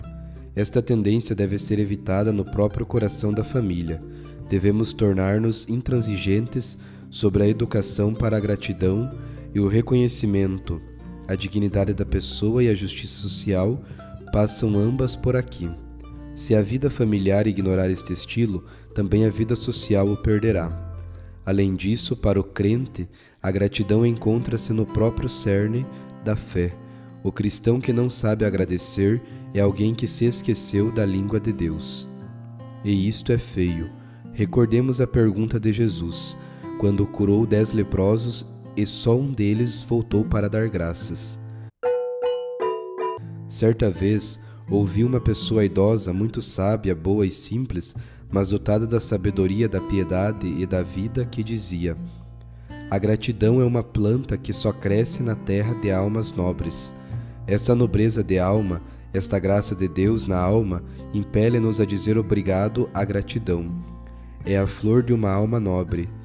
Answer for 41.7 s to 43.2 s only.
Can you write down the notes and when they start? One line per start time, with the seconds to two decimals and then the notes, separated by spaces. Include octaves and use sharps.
41.83 B4 F#5 A5 C6
42.22 B4 F#5 A5 C6
42.60 F#4 A4 E5 B5
42.98 F#4 A4 E5 B5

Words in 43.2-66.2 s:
Certa vez, ouvi uma pessoa idosa, muito sábia, boa e simples, mas dotada da sabedoria, da piedade e da vida, que dizia: A gratidão é uma planta que só cresce na terra de almas nobres. Essa nobreza de alma Esta graça de Deus na alma impele-nos a dizer obrigado à gratidão. É a flor de uma alma nobre,